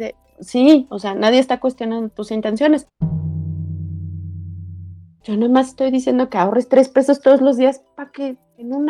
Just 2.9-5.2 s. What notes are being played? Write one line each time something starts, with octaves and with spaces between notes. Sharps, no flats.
F#2 D#3 E3